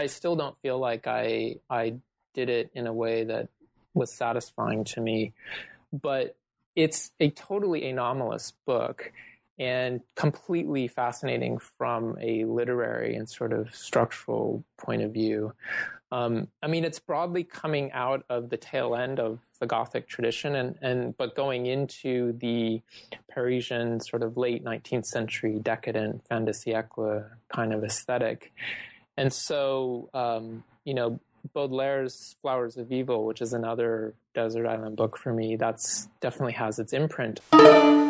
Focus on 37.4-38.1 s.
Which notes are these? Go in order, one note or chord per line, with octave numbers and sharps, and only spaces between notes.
D#4
A4
D#5
D4